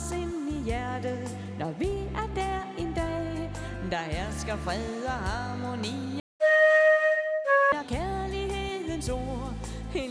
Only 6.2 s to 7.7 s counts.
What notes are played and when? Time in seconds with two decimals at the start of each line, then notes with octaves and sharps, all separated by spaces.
6.41 D#5
7.45 C#5